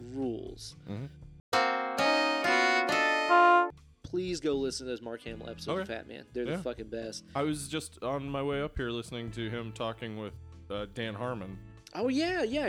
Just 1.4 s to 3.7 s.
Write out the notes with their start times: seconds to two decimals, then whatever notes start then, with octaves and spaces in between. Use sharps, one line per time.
1.53 A#3 C4 F#4
1.98 C#4 D#4 D#5
2.44 B3 F4 F#4
2.89 D4 A4 D#5
3.30 F4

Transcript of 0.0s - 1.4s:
Rules. Mhm.